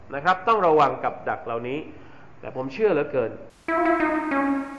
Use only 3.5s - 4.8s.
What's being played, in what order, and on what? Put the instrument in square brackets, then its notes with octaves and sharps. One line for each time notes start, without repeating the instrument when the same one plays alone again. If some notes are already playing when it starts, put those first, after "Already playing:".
[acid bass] E4
F4
E4
D#4
C#4